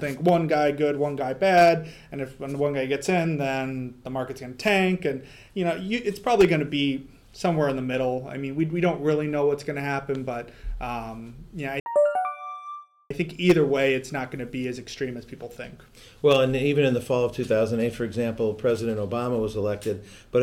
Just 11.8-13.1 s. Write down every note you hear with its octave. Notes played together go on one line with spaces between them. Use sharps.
A#5
D5
F6
F#5
D6